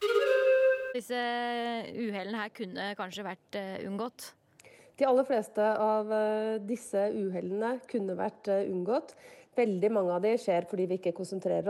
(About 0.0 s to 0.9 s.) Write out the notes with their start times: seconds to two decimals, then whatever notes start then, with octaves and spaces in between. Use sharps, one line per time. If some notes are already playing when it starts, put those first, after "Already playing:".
0.02 G#4
0.08 A#4
0.14 G#4
0.20 C#5
0.26 C5